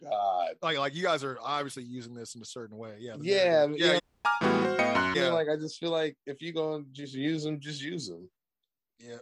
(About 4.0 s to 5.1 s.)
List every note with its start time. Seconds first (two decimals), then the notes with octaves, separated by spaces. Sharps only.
4.25 G#5 A#5 D6 F6
4.41 A2 E3 G3 G#3 B3 F#4
4.62 F#4 C5
4.79 A2 B3 D#5 F5 G5 C#7
4.95 F#2 C6 F#6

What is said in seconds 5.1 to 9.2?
mean? Like I just feel like if you go and just use them, just use them. yeah.